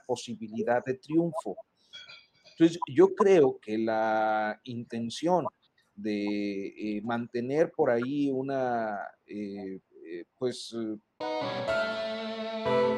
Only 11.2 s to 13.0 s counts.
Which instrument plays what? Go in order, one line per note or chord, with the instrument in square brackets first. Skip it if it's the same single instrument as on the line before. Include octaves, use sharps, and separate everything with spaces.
[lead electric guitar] D#4 [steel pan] B4 F#5
[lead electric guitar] B2 G3 [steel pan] C#4 C#5
[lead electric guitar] A3 [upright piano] E5 F6
[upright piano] C3 [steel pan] A4 D6 [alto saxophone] B4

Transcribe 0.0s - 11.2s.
posibilidad de triunfo. Entonces, yo creo que la intención de eh, mantener por ahí una eh, pues